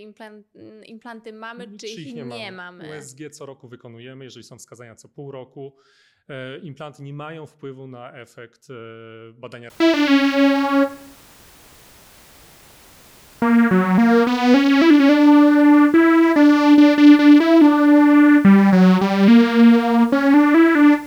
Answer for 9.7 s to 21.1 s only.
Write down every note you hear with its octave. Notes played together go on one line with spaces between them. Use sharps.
E4
D4
C#4
A#3
F#3
A#3
B3
C#4
E4
D4
C#4
D4
E4
D4
D4
D4
D4
E4
D4
G3
F#3
G3
A#3
C#4
D4
E4
D4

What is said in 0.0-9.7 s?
implant, implanty mamy, czy, czy ich, ich, nie, nie mamy. mamy. USG co roku wykonujemy, jeżeli są wskazania co pół roku. E, implanty nie mają wpływu na efekt e, badania